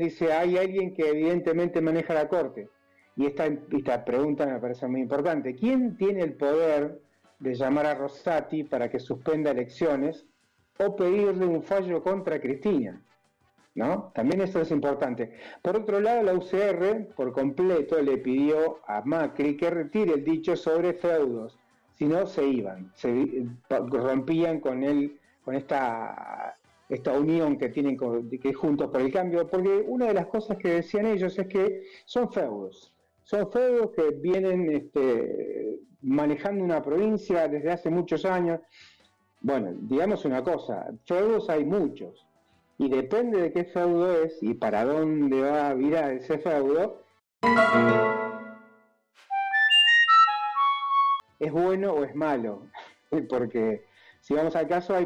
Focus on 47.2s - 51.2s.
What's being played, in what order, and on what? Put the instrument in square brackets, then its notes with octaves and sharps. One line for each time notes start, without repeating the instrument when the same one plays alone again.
[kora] G#3 A#3 [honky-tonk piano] B5 B6
[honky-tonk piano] E5 C#6 F6
[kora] A#2 G#3 B3
A3 C#5
[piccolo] G5
A6
F7
A#6
E6
G#5
C#6
C#6